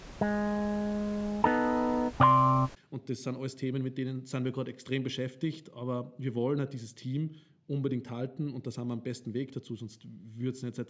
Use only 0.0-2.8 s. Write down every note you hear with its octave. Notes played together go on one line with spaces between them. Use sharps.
G#3
B3 D#4 A4
C3 D5 F5 C6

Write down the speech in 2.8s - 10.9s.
Und das sind alles Themen, mit denen sind wir gerade extrem beschäftigt. Aber wir wollen halt dieses Team unbedingt halten und da sind wir am besten Weg dazu, sonst würde es nicht seit